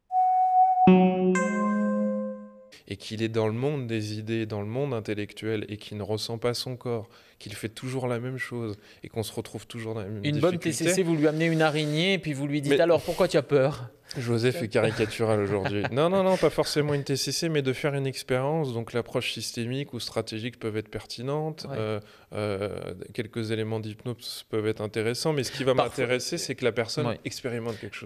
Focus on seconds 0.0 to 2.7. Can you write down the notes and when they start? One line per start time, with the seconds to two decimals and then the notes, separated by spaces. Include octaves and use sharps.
0.12 F#5
0.87 F#3
1.35 G#3 C5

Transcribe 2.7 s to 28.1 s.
et qu'il est dans le monde des idées, dans le monde intellectuel et qu'il ne ressent pas son corps, qu'il fait toujours la même chose et qu'on se retrouve toujours dans la même Une bonne TCC, vous lui amenez une araignée et puis vous lui dites alors pourquoi tu as peur? Joseph est caricatural aujourd'hui. Non, non, non, pas forcément une TCC, mais de faire une expérience. Donc l'approche systémique ou stratégique peuvent être pertinentes. Euh, euh, quelques éléments d'hypnose peuvent être intéressants, mais ce qui va m'intéresser, c'est que la personne expérimente quelque chose.